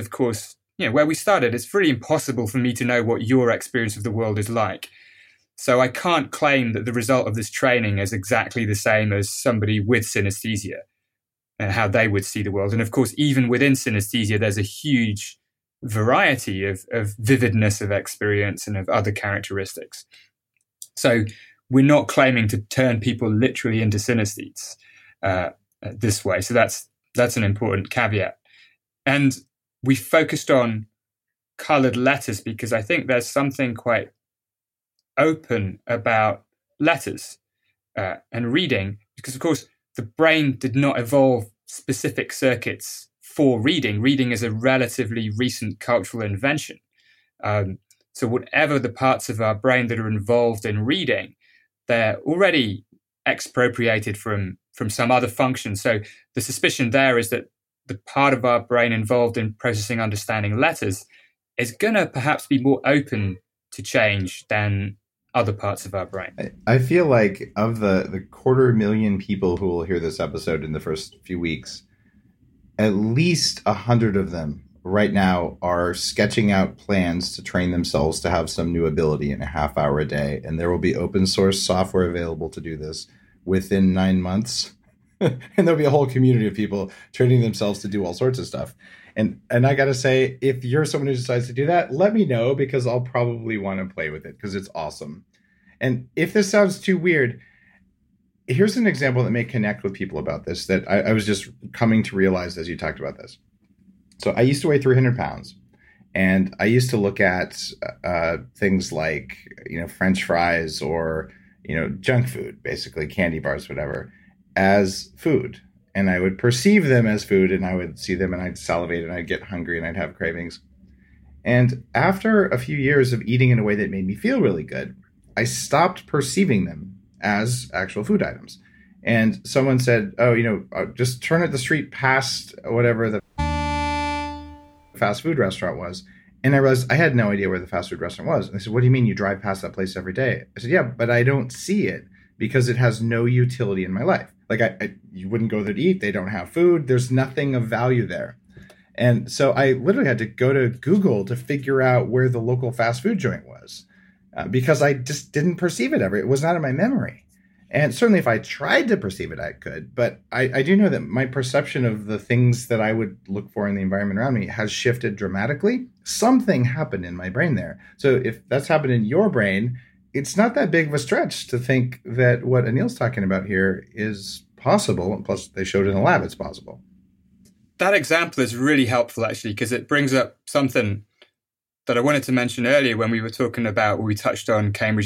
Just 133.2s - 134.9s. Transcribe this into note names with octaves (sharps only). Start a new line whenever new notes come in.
D#2 D4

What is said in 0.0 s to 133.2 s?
of course, you know, where we started, it's really impossible for me to know what your experience of the world is like. So I can't claim that the result of this training is exactly the same as somebody with synesthesia and how they would see the world. And of course, even within synesthesia, there's a huge variety of, of vividness of experience and of other characteristics. So we're not claiming to turn people literally into synesthetes uh, this way. So that's that's an important caveat. And we focused on colored letters because I think there's something quite open about letters uh, and reading because, of course, the brain did not evolve specific circuits for reading. Reading is a relatively recent cultural invention. Um, so, whatever the parts of our brain that are involved in reading, they're already expropriated from from some other function. So, the suspicion there is that the part of our brain involved in processing understanding letters is going to perhaps be more open to change than other parts of our brain. I feel like of the the quarter million people who will hear this episode in the first few weeks, at least a hundred of them right now are sketching out plans to train themselves to have some new ability in a half hour a day, and there will be open source software available to do this within nine months. and there'll be a whole community of people training themselves to do all sorts of stuff. And and I gotta say, if you're someone who decides to do that, let me know because I'll probably want to play with it because it's awesome. And if this sounds too weird, here's an example that may connect with people about this that I, I was just coming to realize as you talked about this. So I used to weigh 300 pounds, and I used to look at uh, things like you know French fries or you know junk food, basically candy bars, whatever, as food and I would perceive them as food and I would see them and I'd salivate and I'd get hungry and I'd have cravings. And after a few years of eating in a way that made me feel really good, I stopped perceiving them as actual food items. And someone said, "Oh, you know, uh, just turn at the street past whatever the